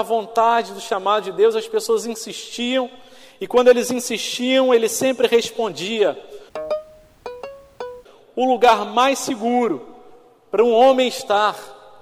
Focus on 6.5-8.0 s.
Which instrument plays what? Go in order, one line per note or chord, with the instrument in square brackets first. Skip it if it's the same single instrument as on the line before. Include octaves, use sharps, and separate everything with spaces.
[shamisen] D#3
D#5
B4
C#5
B4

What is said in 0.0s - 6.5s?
vontade, do chamado de Deus, as pessoas insistiam, e quando eles insistiam, ele sempre respondia: